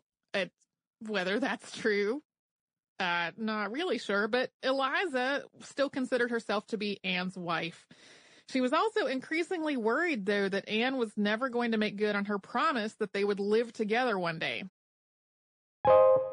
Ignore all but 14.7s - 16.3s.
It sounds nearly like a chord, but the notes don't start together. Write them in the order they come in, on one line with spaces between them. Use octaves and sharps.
G#5 C5 D#5